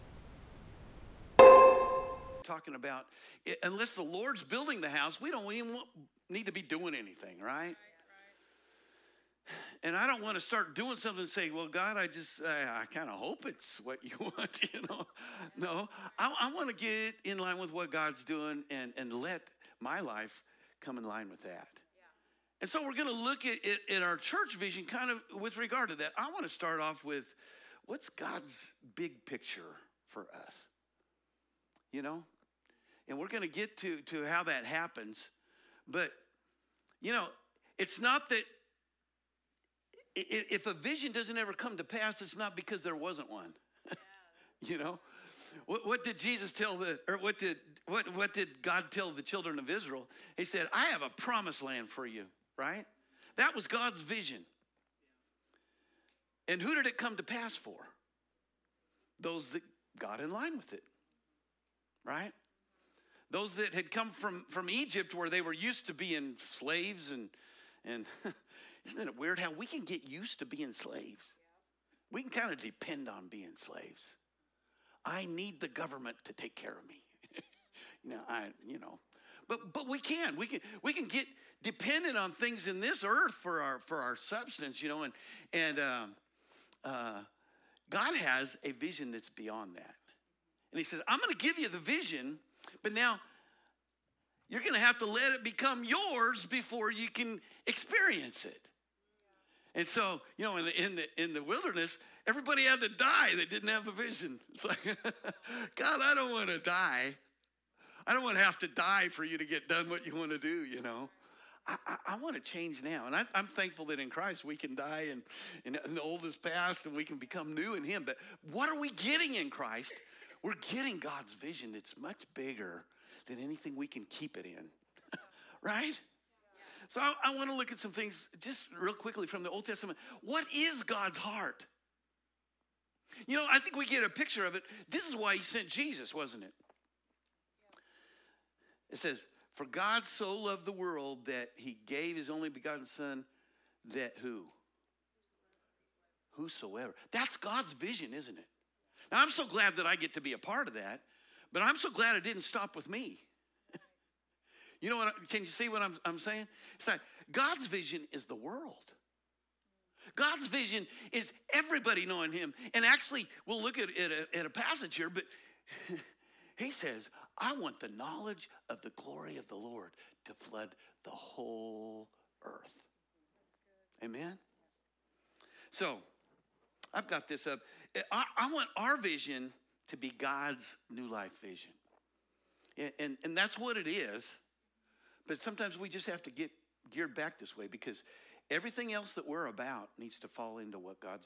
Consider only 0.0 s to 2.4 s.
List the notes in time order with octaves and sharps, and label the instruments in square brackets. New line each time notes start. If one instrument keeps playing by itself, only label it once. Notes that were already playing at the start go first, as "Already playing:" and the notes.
[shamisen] C5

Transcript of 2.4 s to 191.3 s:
talking about it, unless the Lord's building the house, we don't even need to be doing anything, right? And I don't want to start doing something and say, well, God, I just, I, I kind of hope it's what you want, you know? No, I, I want to get in line with what God's doing and, and let my life come in line with that. Yeah. And so we're going to look at it in our church vision kind of with regard to that. I want to start off with what's God's big picture for us? You know? And we're going to get to, to how that happens. But, you know, it's not that if a vision doesn't ever come to pass, it's not because there wasn't one. you know? What, what, did Jesus tell the, or what did, what, what did God tell the children of Israel? He said, I have a promised land for you, right? That was God's vision. And who did it come to pass for? Those that got in line with it, right? Those that had come from, from Egypt where they were used to being slaves and, and isn't it weird how we can get used to being slaves? We can kind of depend on being slaves. I need the government to take care of me. you know, I, you know, but but we can we can we can get dependent on things in this earth for our for our substance, you know, and and um, uh, God has a vision that's beyond that. And He says, I'm going to give you the vision, but now you're going to have to let it become yours before you can experience it. And so, you know, in the, in the, in the wilderness, everybody had to die that didn't have the vision. It's like, God, I don't want to die. I don't want to have to die for you to get done what you want to do, you know. I, I, want to change now. And I, am thankful that in Christ we can die and, and, and the old is past and we can become new in Him. But what are we getting in Christ? We're getting God's vision that's much bigger than anything we can keep it in, right? So I, I want to look at some things just real quickly from the Old Testament. What is God's heart? You know, I think we get a picture of it. This is why He sent Jesus, wasn't it? It says, for God so loved the world that he gave his only begotten son that who? Whosoever. That's God's vision, isn't it? Now, I'm so glad that I get to be a part of that, but I'm so glad it didn't stop with me. you know what? Can you see what I'm, I'm saying? It's like God's vision is the world. God's vision is everybody knowing Him. And actually, we'll look at, at, a, at a passage here, but He says, I want the knowledge of the glory of the Lord to flood the whole earth. Amen? So, I've got this up. I, I, want our vision to be God's new life vision. And, and, and that's what it is. But sometimes we just have to get geared back this way because everything else that we're about needs to fall into what God's